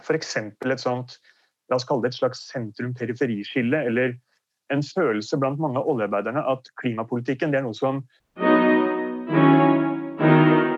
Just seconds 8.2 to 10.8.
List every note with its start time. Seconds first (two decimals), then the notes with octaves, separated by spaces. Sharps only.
8.39 F#3 B3 D#4 D#5
9.28 D#3 F#3 C#4 E4
10.18 D#3 F#3 B3 D#4 E4